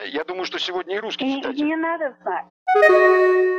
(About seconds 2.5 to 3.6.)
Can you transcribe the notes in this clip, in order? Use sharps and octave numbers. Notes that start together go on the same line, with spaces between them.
F#5
G#4
D#5
F#4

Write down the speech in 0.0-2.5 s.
Я думаю, что сегодня и русский не, читатель. Не надо знать.